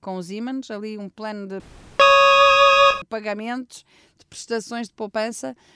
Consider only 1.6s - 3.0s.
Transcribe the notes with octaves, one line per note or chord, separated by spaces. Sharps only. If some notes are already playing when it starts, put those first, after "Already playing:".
C#5 D#6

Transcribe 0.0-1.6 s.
com os ímãs ali um plano de